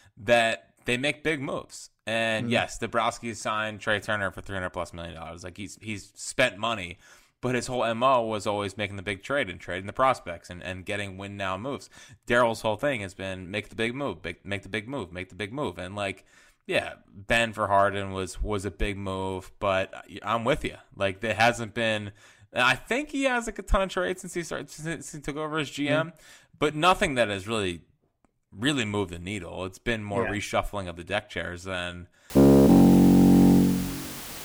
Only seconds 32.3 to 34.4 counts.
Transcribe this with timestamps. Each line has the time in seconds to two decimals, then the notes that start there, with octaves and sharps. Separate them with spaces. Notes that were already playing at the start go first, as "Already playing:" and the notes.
32.35 C#2
32.68 F#1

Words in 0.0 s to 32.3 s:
that they make big moves. And mm-hmm. yes, Dombrowski signed Trea Turner for 300 plus million dollars. Like he's he's spent money, but his whole MO was always making the big trade and trading the prospects and, and getting win now moves. Daryl's whole thing has been make the big move, make, make the big move, make the big move. And like, yeah, Ben for Harden was was a big move, but I'm with you. Like there hasn't been I think he has like a ton of trades since he started since he took over as GM, mm-hmm. but nothing that has really really moved the needle. It's been more yeah. reshuffling of the deck chairs than